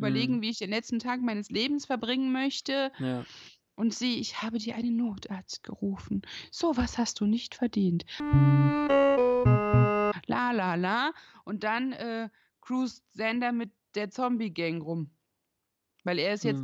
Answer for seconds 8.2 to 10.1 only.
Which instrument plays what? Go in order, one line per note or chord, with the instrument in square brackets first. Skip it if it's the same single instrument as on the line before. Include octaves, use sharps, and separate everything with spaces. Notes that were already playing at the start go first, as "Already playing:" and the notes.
Already playing: [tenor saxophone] D4
[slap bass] C#3
[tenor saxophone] C#4
B3
[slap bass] B2 [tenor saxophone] G#3
[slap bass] B2